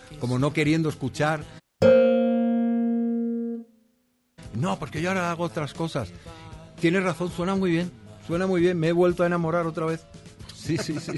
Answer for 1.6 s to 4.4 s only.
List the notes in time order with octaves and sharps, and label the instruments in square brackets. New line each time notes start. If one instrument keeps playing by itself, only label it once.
[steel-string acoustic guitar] A#3 [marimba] C5 C#5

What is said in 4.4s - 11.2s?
No, porque yo ahora hago otras cosas. Tienes razón, suena muy bien. Suena muy bien. Me he vuelto a enamorar otra vez. Sí, sí, sí.